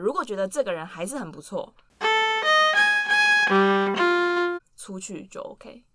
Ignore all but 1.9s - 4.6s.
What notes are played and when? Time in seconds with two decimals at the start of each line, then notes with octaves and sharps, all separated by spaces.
2.01 A4
2.45 D#5
2.76 G#5
3.08 G#5
3.50 G3
3.97 F4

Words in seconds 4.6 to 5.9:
出去就 OK。